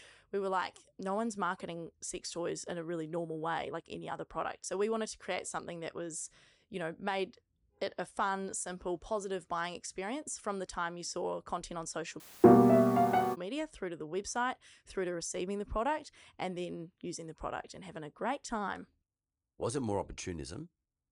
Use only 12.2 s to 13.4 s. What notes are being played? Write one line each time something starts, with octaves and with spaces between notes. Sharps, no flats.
B2 G3 A#3 F5
E5
F5
F#5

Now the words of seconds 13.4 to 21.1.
media through to the website, through to receiving the product, and then using the product and having a great time. Was it more opportunism?